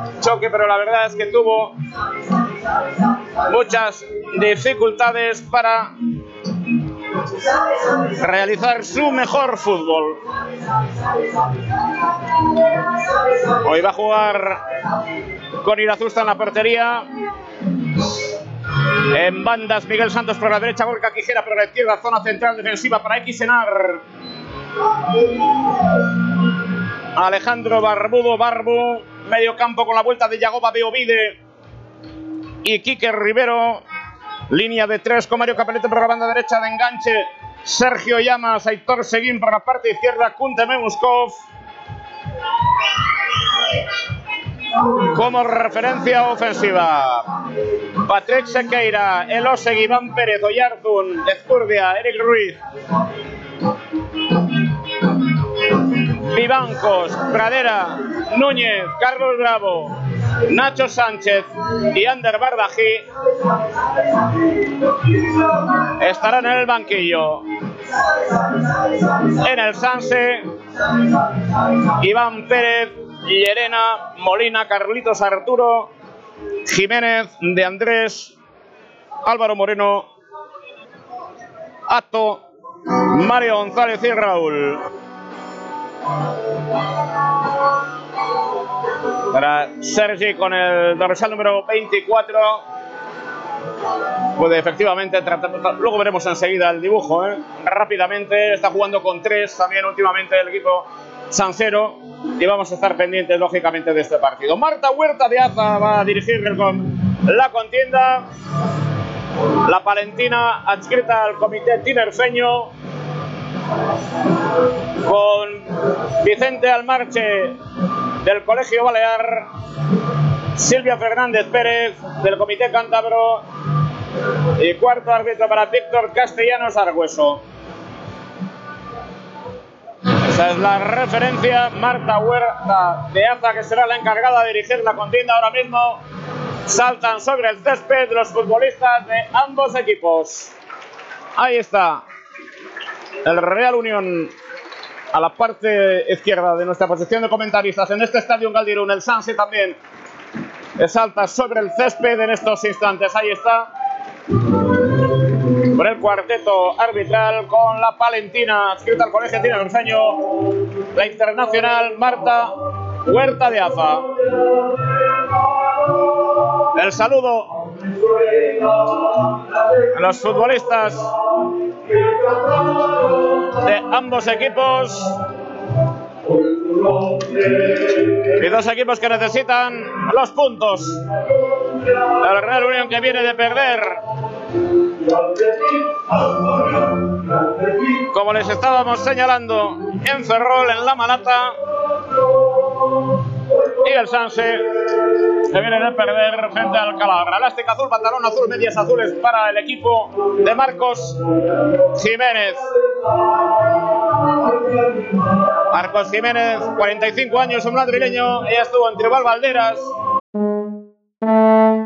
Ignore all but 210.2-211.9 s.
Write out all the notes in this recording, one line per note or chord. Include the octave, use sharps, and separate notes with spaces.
G#3
A3